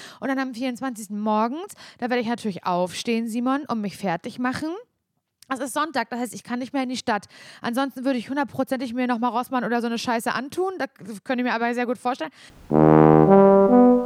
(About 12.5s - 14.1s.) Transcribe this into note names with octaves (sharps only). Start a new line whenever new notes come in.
D#2
G3
B3